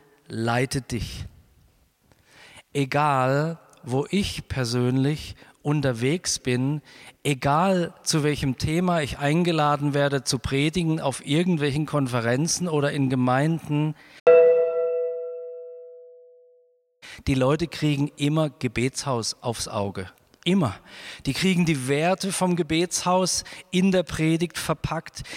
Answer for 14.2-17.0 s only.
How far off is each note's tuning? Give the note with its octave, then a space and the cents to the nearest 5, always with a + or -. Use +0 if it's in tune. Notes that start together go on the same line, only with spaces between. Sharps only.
B4 +0 E5 +0